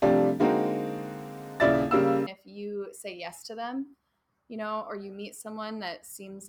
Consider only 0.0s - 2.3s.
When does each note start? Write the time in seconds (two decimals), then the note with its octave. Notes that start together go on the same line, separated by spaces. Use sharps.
0.02 C3 F3 G3 A3 D4 G4
0.40 D3 G#3 A#3 C4 D#4 F#4
1.60 D#1 C#3 E4 D5 E5 A6
1.91 C#3 G3 A#3 E6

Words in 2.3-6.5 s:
if you say yes to them you know or you meet someone that seems